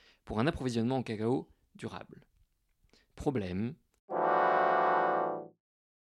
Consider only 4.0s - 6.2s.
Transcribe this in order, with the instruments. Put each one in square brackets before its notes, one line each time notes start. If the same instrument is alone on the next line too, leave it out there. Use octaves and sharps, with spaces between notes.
[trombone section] A2 E3 F3 G3 D4 F#4